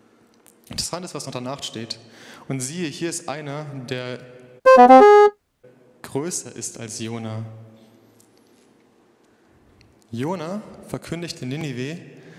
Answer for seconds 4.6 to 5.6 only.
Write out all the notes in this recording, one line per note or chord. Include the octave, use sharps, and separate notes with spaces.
C5
B3
C4
G#4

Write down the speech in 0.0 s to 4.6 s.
Interessant ist, was noch danach steht. Und siehe, hier ist einer, der